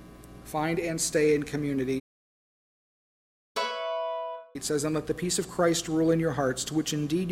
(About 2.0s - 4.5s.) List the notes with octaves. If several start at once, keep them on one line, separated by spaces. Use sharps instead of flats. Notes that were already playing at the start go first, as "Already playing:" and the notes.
B4 C#5 E5 C#6